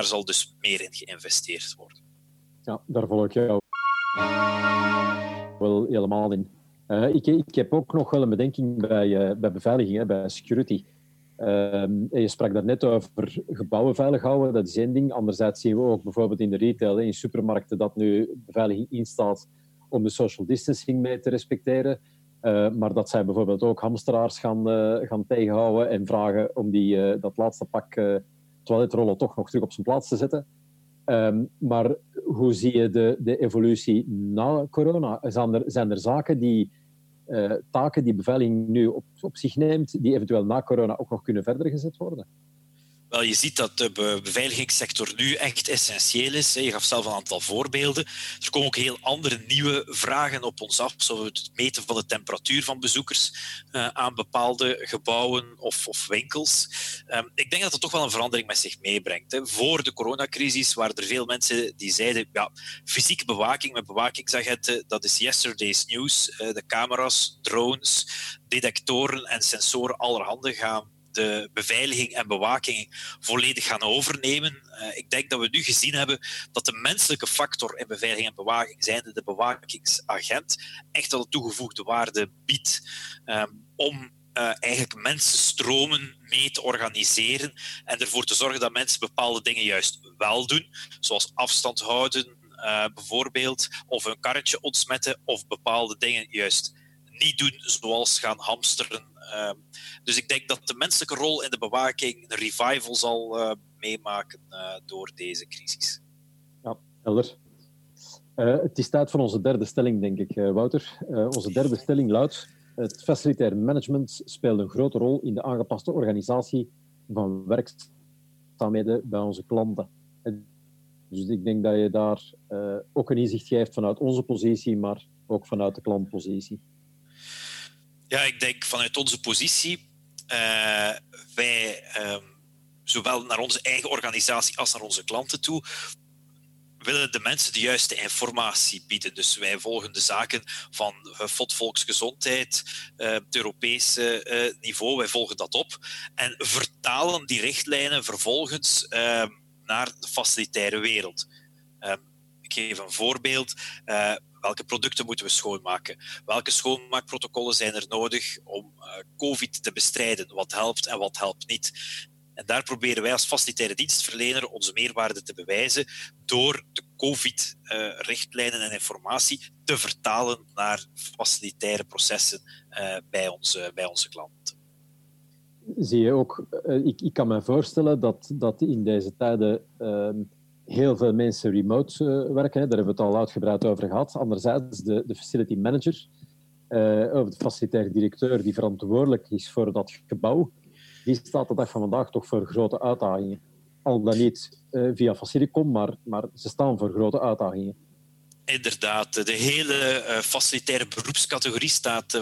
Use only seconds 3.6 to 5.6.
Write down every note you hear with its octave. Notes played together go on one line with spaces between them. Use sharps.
C#6 F6
G#2 D4 D#4